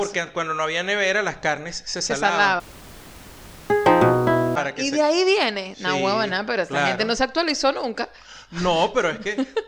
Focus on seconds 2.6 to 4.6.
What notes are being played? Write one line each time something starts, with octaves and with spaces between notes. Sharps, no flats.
G#4
F3 C4 D#4
B2
E4